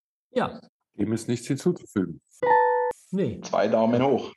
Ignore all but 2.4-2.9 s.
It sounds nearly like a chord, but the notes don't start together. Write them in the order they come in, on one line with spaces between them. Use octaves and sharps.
B4 A#5 A5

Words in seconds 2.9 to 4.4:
Nee. Zwei Daumen hoch.